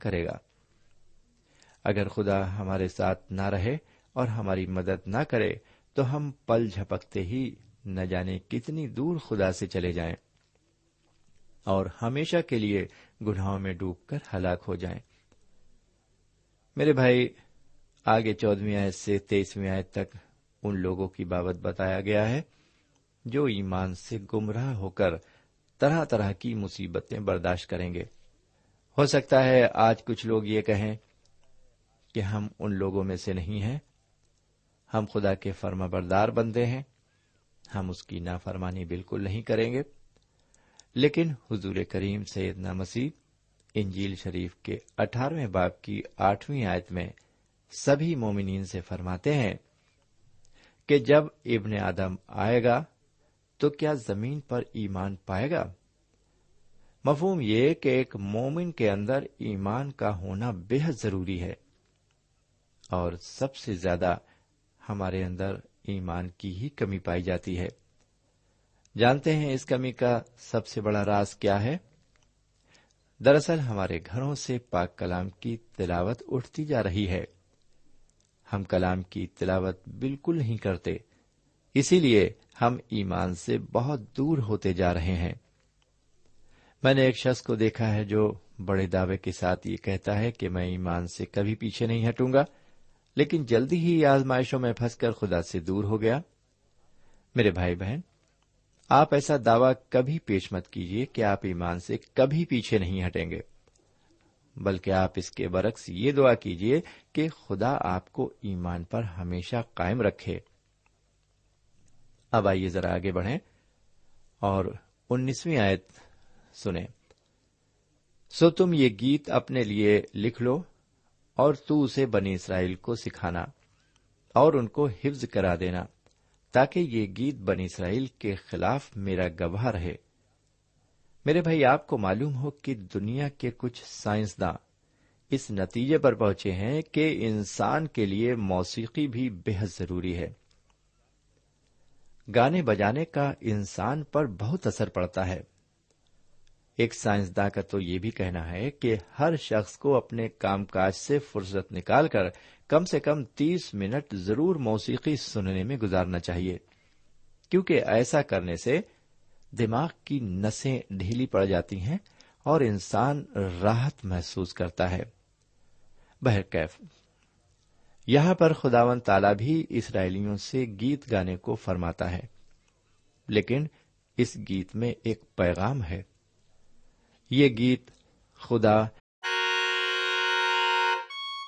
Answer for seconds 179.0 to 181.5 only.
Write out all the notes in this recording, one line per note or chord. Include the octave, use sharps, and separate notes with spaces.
F#4 A#4 C5 G#5 A#5 F#6
C#6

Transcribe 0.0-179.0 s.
کرے گا۔ اگر خدا ہمارے ساتھ نہ رہے اور ہماری مدد نہ کرے، تو ہم پل جھپکتے ہی نہ جانے کتنی دور خدا سے چلے جائیں۔ اور ہمیشہ کے لیے گناہوں میں ڈوب کر ہلاک ہو جائیں۔ میرے بھائی، آگے چودہویں آیت سے تیسویں آیت تک ان لوگوں کی بابت بتایا گیا ہے جو ایمان سے گمراہ ہو کر طرح طرح کی مصیبتیں برداشت کریں گے۔ ہو سکتا ہے آج کچھ لوگ یہ کہیں کہ ہم ان لوگوں میں سے نہیں ہیں۔ ہم خدا کے فرما بردار بندے ہیں۔ ہم اس کی نافرمانی بالکل نہیں کریں گے۔ لیکن حضور کریم سیدنا مسیح انجیل شریف کے اٹھارہویں باپ کی آٹھویں آیت میں سبھی مومنین سے فرماتے ہیں کہ جب ابن آدم آئے گا تو کیا زمین پر ایمان پائے گا؟ مفہوم یہ کہ ایک مومن کے اندر ایمان کا ہونا بے حد ضروری ہے، اور سب سے زیادہ ہمارے اندر ایمان کی ہی کمی پائی جاتی ہے۔ جانتے ہیں اس کمی کا سب سے بڑا راز کیا ہے؟ دراصل ہمارے گھروں سے پاک کلام کی تلاوت اٹھتی جا رہی ہے۔ ہم کلام کی تلاوت بالکل نہیں کرتے، اسی لیے ہم ایمان سے بہت دور ہوتے جا رہے ہیں۔ میں نے ایک شخص کو دیکھا ہے جو بڑے دعوے کے ساتھ یہ کہتا ہے کہ میں ایمان سے کبھی پیچھے نہیں ہٹوں گا، لیکن جلدی ہی آزمائشوں میں پھنس کر خدا سے دور ہو گیا۔ میرے بھائی بہن، آپ ایسا دعوی کبھی پیش مت کیجیے کہ آپ ایمان سے کبھی پیچھے نہیں ہٹیں گے۔ بلکہ آپ اس کے برعکس یہ دعا کیجیے کہ خدا آپ کو ایمان پر ہمیشہ قائم رکھے۔ اب آئیے ذرا آگے بڑھیں اور انیسویں آیت سنیں۔ سو تم یہ گیت اپنے لیے لکھ لو اور تو اسے بنی اسرائیل کو سکھانا اور ان کو حفظ کرا دینا تاکہ یہ گیت بنی اسرائیل کے خلاف میرا گواہ رہے۔ میرے بھائی، آپ کو معلوم ہو کہ دنیا کے کچھ سائنسداں اس نتیجے پر پہنچے ہیں کہ انسان کے لیے موسیقی بھی بے حد ضروری ہے۔ گانے بجانے کا انسان پر بہت اثر پڑتا ہے۔ ایک سائنسداں کا تو یہ بھی کہنا ہے کہ ہر شخص کو اپنے کام کاج سے فرصت نکال کر کم سے کم تیس منٹ ضرور موسیقی سننے میں گزارنا چاہیے۔ کیونکہ ایسا کرنے سے دماغ کی نسیں ڈھیلی پڑ جاتی ہیں اور انسان راحت محسوس کرتا ہے۔ بہرکیف۔ یہاں پر خداون تالا بھی اسرائیلیوں سے گیت گانے کو فرماتا ہے۔ لیکن اس گیت میں ایک پیغام ہے۔ یہ گیت خدا